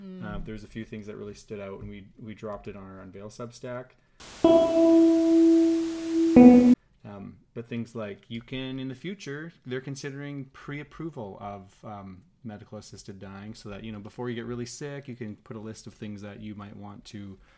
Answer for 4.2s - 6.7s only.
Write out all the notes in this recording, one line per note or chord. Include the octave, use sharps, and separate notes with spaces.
E4
B3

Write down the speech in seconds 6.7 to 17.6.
Um, but things like you can in the future, they're considering pre-approval of um, medical assisted dying, so that you know before you get really sick, you can put a list of things that you might want to